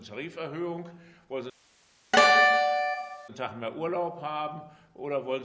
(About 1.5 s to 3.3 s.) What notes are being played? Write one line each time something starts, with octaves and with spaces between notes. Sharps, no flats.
D5 F#5